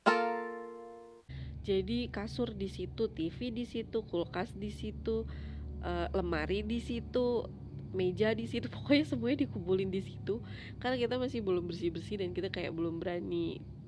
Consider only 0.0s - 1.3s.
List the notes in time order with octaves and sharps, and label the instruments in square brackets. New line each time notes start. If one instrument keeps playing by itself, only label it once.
[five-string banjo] A#3 F4 A4 A#4